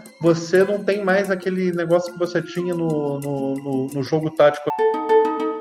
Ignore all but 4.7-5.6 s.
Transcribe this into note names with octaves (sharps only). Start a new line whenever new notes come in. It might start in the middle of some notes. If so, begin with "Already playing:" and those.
Already playing: F#5 A5
A4
D#4
A4
D#4
D#4